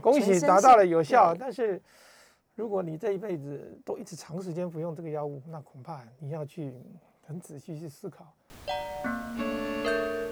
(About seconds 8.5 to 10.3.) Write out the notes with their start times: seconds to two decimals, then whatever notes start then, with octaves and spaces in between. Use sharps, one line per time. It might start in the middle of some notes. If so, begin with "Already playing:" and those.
8.68 D5 F#5 A#5
9.04 A#3 C4
9.36 A3 D4 C#5
9.85 A#4 E5 G6